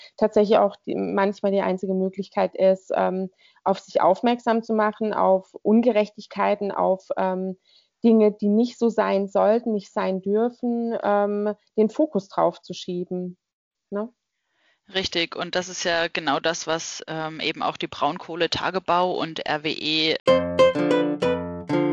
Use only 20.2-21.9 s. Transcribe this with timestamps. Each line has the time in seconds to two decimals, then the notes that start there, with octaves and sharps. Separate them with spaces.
20.28 F2 C5
20.59 C5
20.75 D3 F3
20.91 B4
21.22 F2 B4
21.69 D3 F3